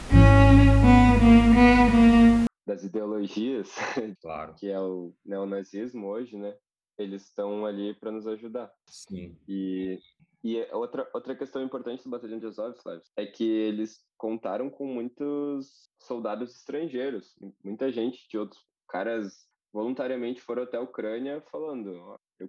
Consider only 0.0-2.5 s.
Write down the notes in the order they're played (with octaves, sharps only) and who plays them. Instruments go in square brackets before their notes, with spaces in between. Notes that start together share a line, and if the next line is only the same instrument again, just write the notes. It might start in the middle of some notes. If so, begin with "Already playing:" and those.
[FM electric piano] G#1 G#2 E3 [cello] C#4
[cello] B3
A#3
B3
A#3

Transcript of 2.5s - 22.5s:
das ideologias, claro. que é o neonazismo hoje, né? Eles estão ali para nos ajudar. Sim. E, e outra, outra questão importante do Batalhão de Azov, Flávio, é que eles contaram com muitos soldados estrangeiros, muita gente de outros caras voluntariamente foram até a Ucrânia falando: eu